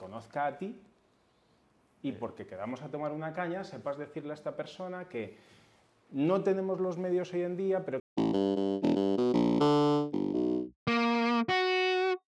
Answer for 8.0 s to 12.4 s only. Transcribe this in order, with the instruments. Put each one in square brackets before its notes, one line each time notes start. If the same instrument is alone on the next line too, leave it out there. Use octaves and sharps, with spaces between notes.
[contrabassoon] A1
G2
G2
E1
G2
B2
A#1
D3
G1
B1
[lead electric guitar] A#3
F#4